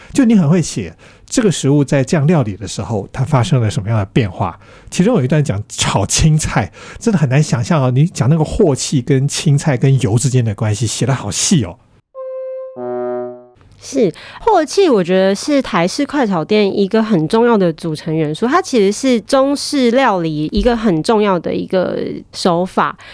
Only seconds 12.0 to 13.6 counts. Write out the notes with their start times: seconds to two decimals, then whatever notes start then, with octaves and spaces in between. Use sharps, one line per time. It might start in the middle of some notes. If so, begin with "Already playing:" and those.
12.16 C5
12.77 B2